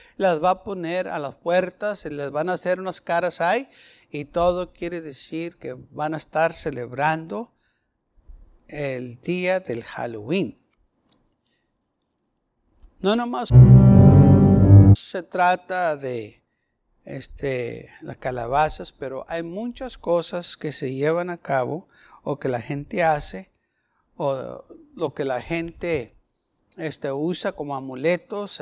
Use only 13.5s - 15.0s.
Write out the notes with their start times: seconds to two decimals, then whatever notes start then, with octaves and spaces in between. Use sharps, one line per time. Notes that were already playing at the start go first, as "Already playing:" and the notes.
Already playing: C2 B2
13.59 G3
13.90 G1 F#2 C#3
14.53 G#1 G2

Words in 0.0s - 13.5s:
las va a poner a las puertas, y les van a hacer unas caras ahí, y todo quiere decir que van a estar celebrando el día del Halloween. No nomás